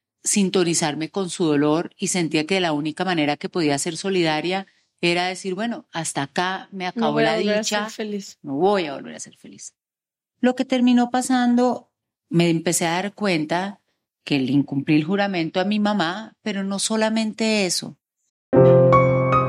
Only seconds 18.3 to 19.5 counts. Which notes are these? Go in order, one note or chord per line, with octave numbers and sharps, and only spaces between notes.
C3 F3 C4
C#6
D#6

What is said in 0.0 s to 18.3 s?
sintonizarme con su dolor y sentía que la única manera que podía ser solidaria era decir, bueno, hasta acá me acabó la dicha. feliz. No voy a volver a ser feliz. Lo que terminó pasando, me empecé a dar cuenta que le incumplí el juramento a mi mamá, pero no solamente eso,